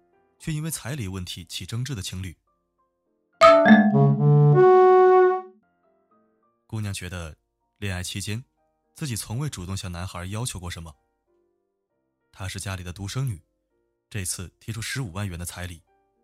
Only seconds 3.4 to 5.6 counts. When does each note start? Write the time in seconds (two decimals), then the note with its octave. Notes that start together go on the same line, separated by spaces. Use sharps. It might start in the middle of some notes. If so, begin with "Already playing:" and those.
3.41 D4 E5 D#6 E6
3.66 G#3 A3
3.93 C#3
4.13 D3
4.55 F#4